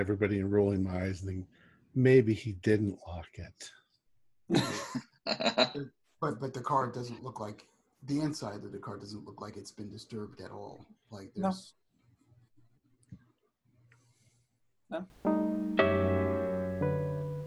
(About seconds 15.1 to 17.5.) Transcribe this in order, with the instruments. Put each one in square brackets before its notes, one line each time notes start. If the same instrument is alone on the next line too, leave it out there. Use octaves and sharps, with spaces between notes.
[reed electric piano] G3 A3 D#4
[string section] F#2 [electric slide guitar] G4 C#5 E5
[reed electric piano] D3 B4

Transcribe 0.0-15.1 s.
everybody and rolling my eyes and think maybe he didn't lock it. But but the car doesn't look like the inside of the car doesn't look like it's been disturbed at all. Like No. there's No,